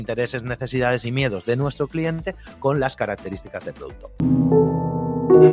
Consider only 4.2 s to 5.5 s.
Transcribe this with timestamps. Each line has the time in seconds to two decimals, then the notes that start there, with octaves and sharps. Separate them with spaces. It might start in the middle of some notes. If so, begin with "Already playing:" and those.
Already playing: E2 C3 D#3
4.52 A4
5.30 D#3 F#4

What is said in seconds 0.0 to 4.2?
intereses, necesidades y miedos de nuestro cliente con las características del producto.